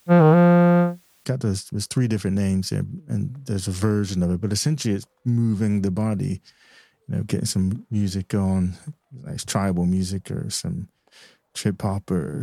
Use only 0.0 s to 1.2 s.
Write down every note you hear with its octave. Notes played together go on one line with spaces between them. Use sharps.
F3
D#3
F3